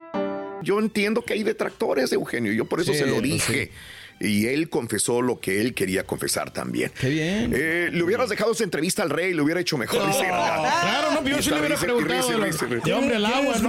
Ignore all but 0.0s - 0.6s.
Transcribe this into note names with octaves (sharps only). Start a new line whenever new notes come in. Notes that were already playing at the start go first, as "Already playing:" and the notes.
Already playing: E4
G3 D4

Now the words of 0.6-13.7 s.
Yo entiendo que hay detractores de Eugenio, yo por eso Sí, se lo pues dije. Y él confesó lo que él quería confesar también. Qué bien. Eh, le hubieras dejado esa entrevista al rey, le hubiera hecho mejor. dice Granada. Claro, no, yo sí le hubiera preguntado de, hombre al ¿Qué agua, ¿no?